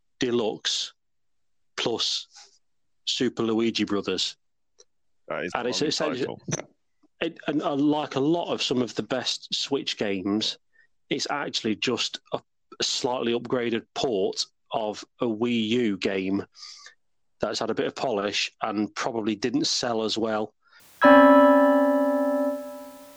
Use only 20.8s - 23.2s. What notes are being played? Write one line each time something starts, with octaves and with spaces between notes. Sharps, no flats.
C4 C#4 D5 B5 E6 G#6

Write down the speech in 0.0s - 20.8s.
Deluxe plus Super Luigi Brothers. That is And the it's long essentially- title. It, and uh, like a lot of some of the best Switch games, it's actually just a slightly upgraded port of a Wii U game that's had a bit of polish and probably didn't sell as well